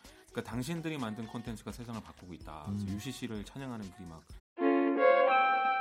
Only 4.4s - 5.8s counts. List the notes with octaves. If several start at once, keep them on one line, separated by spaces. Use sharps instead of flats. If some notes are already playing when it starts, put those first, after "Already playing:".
C#4 F4 A4
C5 C#5 F5
G5 E6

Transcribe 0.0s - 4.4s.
그러니까 당신들이 만든 콘텐츠가 세상을 바꾸고 있다. 음. UCC를 찬양하는 글이 막